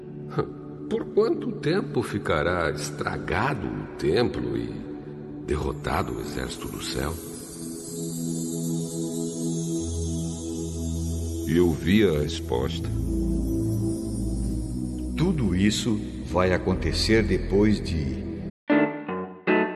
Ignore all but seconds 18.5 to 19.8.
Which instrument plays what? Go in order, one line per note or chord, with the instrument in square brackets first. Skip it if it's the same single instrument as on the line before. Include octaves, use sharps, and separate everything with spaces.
[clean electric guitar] D#3 A3 D4
F#2
F#3 A3 D#4